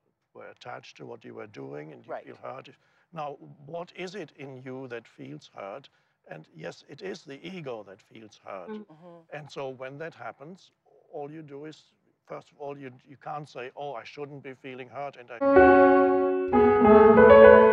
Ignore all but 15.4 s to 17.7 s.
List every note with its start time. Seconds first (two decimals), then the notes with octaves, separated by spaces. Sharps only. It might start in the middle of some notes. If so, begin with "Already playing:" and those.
Already playing: C#4
15.56 F#4
16.53 B3 G#4
16.85 A3 G#4
17.17 A3 B4
17.30 C#5
17.44 B4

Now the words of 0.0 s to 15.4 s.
were attached to what you were doing and you right. feel hurt. Now, what is it in you that feels hurt? And yes, it is the ego that feels hurt. Mm-hmm. And so when that happens, all you do is first of all, you, you can't say, oh, I shouldn't be feeling hurt and I